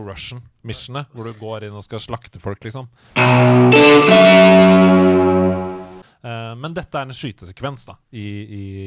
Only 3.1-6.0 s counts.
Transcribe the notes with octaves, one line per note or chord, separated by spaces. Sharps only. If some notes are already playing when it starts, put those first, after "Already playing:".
B1
D4 A4
F#2 E5